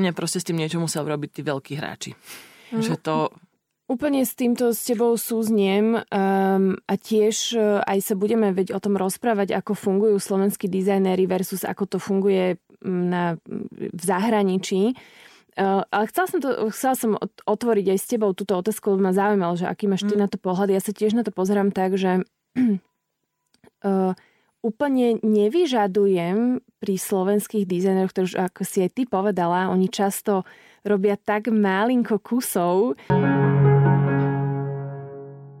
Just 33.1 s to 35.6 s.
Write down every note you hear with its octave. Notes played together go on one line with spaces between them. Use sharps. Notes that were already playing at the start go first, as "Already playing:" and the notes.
Already playing: C#3 F#3
C#4
F#2
G#4
F#3
C#4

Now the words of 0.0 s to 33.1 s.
mňa proste s tým niečo musel robiť tí veľkí hráči. Mm. Že to... Úplne s týmto s tebou súzniem um, a tiež uh, aj sa budeme veď o tom rozprávať, ako fungujú slovenskí dizajnéri versus ako to funguje na, v zahraničí. Uh, ale chcela som, to, chcela som otvoriť aj s tebou túto otázku, lebo ma zaujímalo, že aký máš ty mm. na to pohľad. Ja sa tiež na to pozerám tak, že uh, úplne nevyžadujem pri slovenských dizajneroch, ktorí ako si aj ty povedala, oni často robia tak málinko kusov,